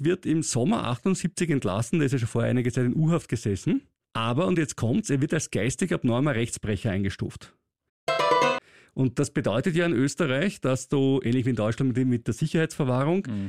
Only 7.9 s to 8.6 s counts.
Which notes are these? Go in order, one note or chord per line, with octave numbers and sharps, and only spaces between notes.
C5 E5
B4 D5
B4
B3 C5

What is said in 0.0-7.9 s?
wird im Sommer 78 entlassen, der ist ja schon vor einiger Zeit in U-Haft gesessen. Aber, und jetzt kommt's, er wird als geistig abnormer Rechtsbrecher eingestuft.